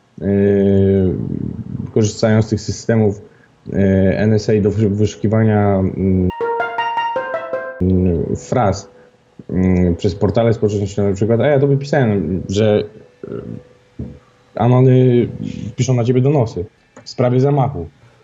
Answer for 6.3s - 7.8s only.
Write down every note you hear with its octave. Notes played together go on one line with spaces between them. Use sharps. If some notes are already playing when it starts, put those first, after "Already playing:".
Already playing: A#5
A#4
F5
A#5
A#5
C5
E5
C5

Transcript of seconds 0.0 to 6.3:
y, korzystają z tych systemów y, NSA do wysz- wyszukiwania